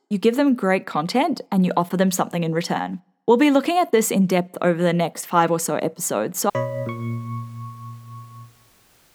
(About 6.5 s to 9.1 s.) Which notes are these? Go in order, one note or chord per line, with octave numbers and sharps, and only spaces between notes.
B2 C#5 D#5 B5
A#2 C#6